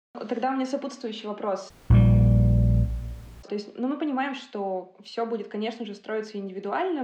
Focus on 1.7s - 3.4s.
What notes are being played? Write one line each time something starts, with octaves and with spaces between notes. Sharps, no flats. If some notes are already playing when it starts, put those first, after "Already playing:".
A#1 A#2 G3